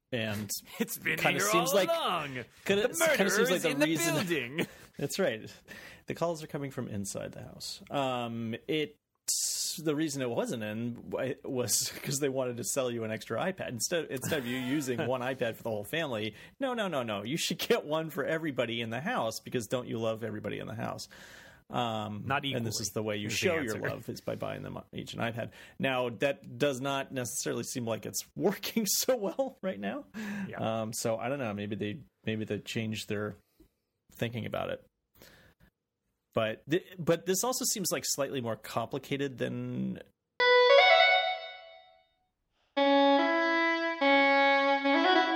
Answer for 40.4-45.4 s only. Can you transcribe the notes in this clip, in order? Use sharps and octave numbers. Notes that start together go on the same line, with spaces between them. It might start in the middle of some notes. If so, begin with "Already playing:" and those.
Already playing: B4
C#5
F#5
E5
F#5
C#4
E4
C#4
C#4
E4
F#4
E4